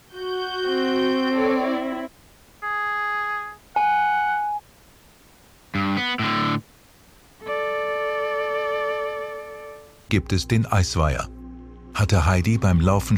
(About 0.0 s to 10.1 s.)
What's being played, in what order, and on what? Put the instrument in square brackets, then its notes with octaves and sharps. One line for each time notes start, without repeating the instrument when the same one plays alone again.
[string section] F#4 G6
[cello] C4
[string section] A4 C#5 D5
E4
[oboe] G#4
[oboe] F#5 [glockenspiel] G#5
[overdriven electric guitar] G2
B3
A2 D3
[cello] A4 D5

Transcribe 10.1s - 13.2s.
gibt es den Eisweiher. Hatte Heidi beim Laufen